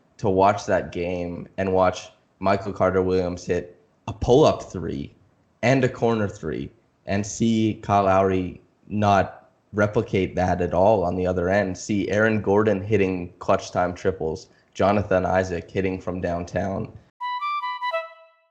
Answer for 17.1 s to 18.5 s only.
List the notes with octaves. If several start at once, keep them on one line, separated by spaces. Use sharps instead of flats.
B5
D6
B5
B5
E5